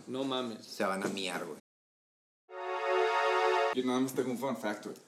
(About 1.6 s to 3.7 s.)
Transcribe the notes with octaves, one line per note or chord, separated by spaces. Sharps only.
F#4 A4 C#5 F5 A#5 D#6